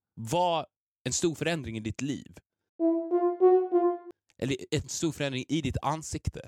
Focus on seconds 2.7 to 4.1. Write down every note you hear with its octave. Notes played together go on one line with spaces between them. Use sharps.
E4
F4
F#4
F4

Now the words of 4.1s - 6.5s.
Eller en stor förändring i ditt ansikte.